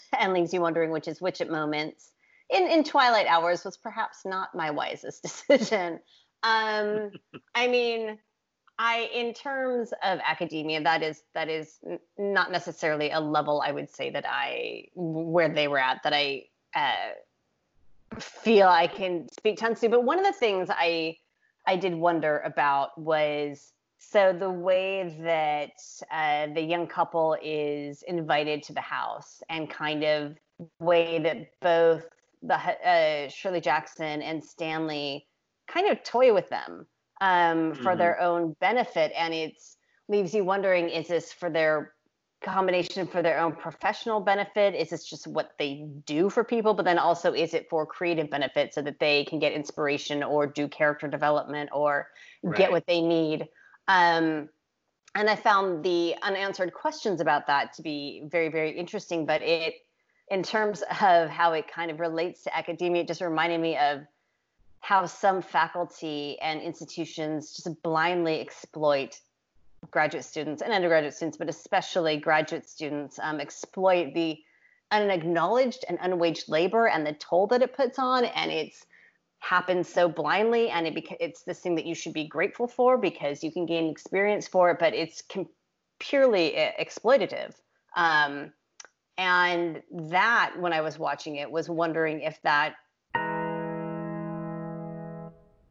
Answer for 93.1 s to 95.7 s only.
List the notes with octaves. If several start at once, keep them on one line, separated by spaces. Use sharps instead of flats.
E3 G#3 B4 A#5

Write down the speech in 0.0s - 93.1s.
and leaves you wondering which is which at moments in in twilight hours was perhaps not my wisest decision. Um, I mean I, in terms of academia, that is that is not necessarily a level I would say that I where they were at that I uh, feel I can speak tons to. But one of the things I I did wonder about was so the way that uh, the young couple is invited to the house and kind of way that both the uh, Shirley Jackson and Stanley kind of toy with them um, for mm-hmm. their own benefit. And it leaves you wondering is this for their combination for their own professional benefit? Is this just what they do for people? But then also, is it for creative benefit so that they can get inspiration or do character development or right. get what they need? Um, and I found the unanswered questions about that to be very, very interesting. But it, in terms of how it kind of relates to academia, it just reminded me of how some faculty and institutions just blindly exploit graduate students and undergraduate students, but especially graduate students, um, exploit the unacknowledged and unwaged labor and the toll that it puts on. And it's happens so blindly, and it beca- it's this thing that you should be grateful for because you can gain experience for it, but it's com- purely uh, exploitative. Um, and that, when I was watching it, was wondering if that